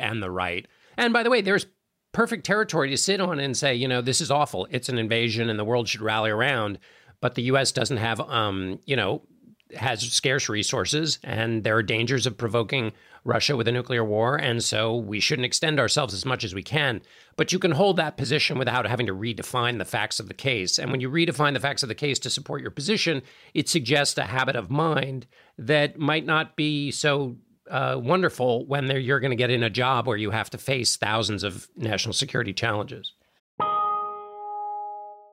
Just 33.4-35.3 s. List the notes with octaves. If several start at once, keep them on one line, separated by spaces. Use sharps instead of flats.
G#4 D#5